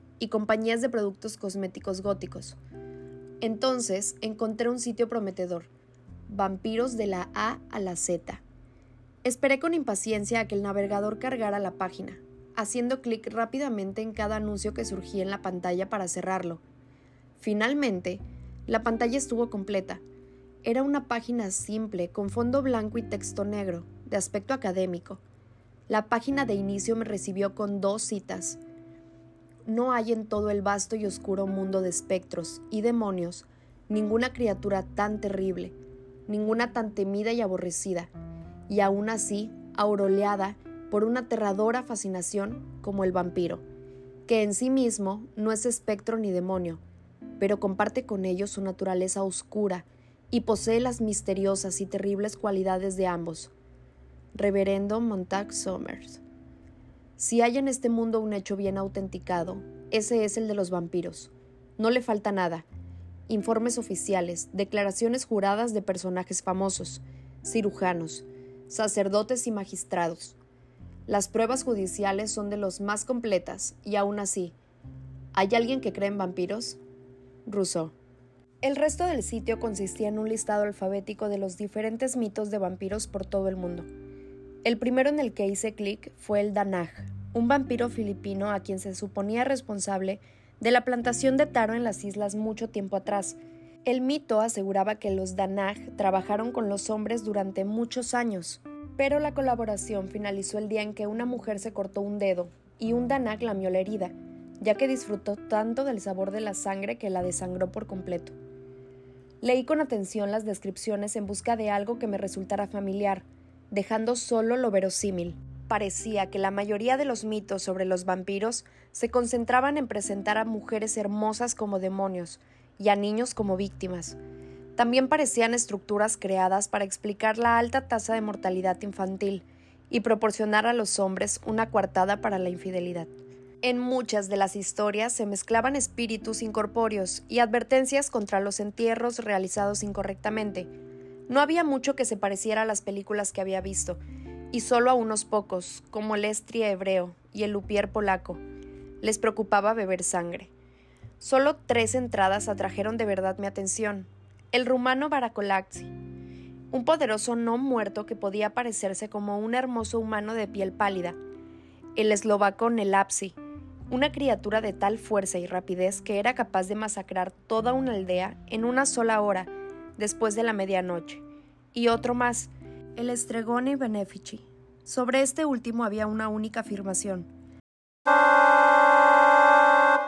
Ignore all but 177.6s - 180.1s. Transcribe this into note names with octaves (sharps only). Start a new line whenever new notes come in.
C#4 D4 C5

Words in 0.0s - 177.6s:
y compañías de productos cosméticos góticos. Entonces encontré un sitio prometedor, Vampiros de la A a la Z. Esperé con impaciencia a que el navegador cargara la página, haciendo clic rápidamente en cada anuncio que surgía en la pantalla para cerrarlo. Finalmente, la pantalla estuvo completa. Era una página simple, con fondo blanco y texto negro, de aspecto académico. La página de inicio me recibió con dos citas. No hay en todo el vasto y oscuro mundo de espectros y demonios ninguna criatura tan terrible, ninguna tan temida y aborrecida, y aún así auroleada por una aterradora fascinación como el vampiro, que en sí mismo no es espectro ni demonio, pero comparte con ellos su naturaleza oscura y posee las misteriosas y terribles cualidades de ambos. Reverendo Montag Somers. Si hay en este mundo un hecho bien autenticado, ese es el de los vampiros. No le falta nada. Informes oficiales, declaraciones juradas de personajes famosos, cirujanos, sacerdotes y magistrados. Las pruebas judiciales son de los más completas y aún así, ¿hay alguien que cree en vampiros? Rousseau. El resto del sitio consistía en un listado alfabético de los diferentes mitos de vampiros por todo el mundo. El primero en el que hice clic fue el Danaj, un vampiro filipino a quien se suponía responsable de la plantación de taro en las islas mucho tiempo atrás. El mito aseguraba que los Danaj trabajaron con los hombres durante muchos años, pero la colaboración finalizó el día en que una mujer se cortó un dedo y un Danaj lamió la herida, ya que disfrutó tanto del sabor de la sangre que la desangró por completo. Leí con atención las descripciones en busca de algo que me resultara familiar, dejando solo lo verosímil. Parecía que la mayoría de los mitos sobre los vampiros se concentraban en presentar a mujeres hermosas como demonios y a niños como víctimas. También parecían estructuras creadas para explicar la alta tasa de mortalidad infantil y proporcionar a los hombres una coartada para la infidelidad. En muchas de las historias se mezclaban espíritus incorpóreos y advertencias contra los entierros realizados incorrectamente. No había mucho que se pareciera a las películas que había visto, y solo a unos pocos, como el estria hebreo y el lupier polaco, les preocupaba beber sangre. Solo tres entradas atrajeron de verdad mi atención. El rumano Baracolaxi, un poderoso no muerto que podía parecerse como un hermoso humano de piel pálida. El eslovaco Nelapsi, una criatura de tal fuerza y rapidez que era capaz de masacrar toda una aldea en una sola hora después de la medianoche. Y otro más, el Stregoni Benefici. Sobre este último había una única afirmación.